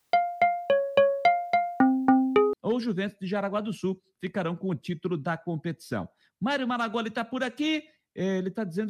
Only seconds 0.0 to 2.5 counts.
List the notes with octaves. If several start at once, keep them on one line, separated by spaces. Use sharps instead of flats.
F5
F5
C#5
C#5
F5
F5
C4
C4
G#4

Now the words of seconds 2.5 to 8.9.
ou Juventus de Jaraguá do Sul ficarão com o título da competição. Mário Maragoli está por aqui. É, ele está dizendo